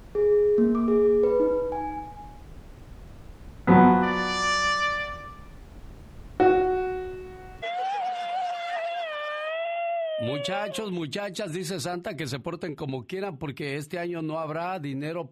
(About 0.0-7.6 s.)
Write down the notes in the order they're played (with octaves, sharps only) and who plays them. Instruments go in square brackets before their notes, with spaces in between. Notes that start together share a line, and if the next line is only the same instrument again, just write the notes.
[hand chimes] G#4
A#3
D6
G#4
B4
D#4
G#5
[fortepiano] F3 F#3 B3
[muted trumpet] D5
[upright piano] F#4